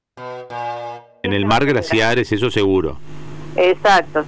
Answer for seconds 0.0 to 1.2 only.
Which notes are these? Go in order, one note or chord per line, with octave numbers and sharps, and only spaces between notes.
B2
A#2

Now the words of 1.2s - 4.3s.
en el mar, glaciares, eso seguro. Exacto,